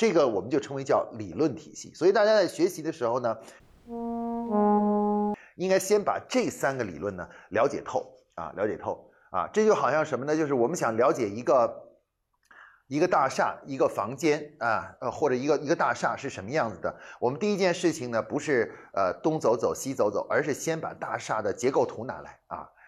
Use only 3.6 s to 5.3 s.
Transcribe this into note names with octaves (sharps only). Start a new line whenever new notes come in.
A#3
G#3
G#3